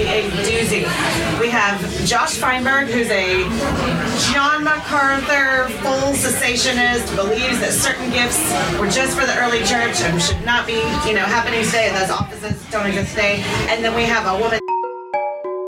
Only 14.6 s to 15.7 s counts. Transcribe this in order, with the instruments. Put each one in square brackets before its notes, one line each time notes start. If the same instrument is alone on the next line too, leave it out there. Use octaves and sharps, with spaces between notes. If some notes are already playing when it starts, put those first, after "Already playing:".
Already playing: [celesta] F#4
A#5
B4
D5 G#5
F#4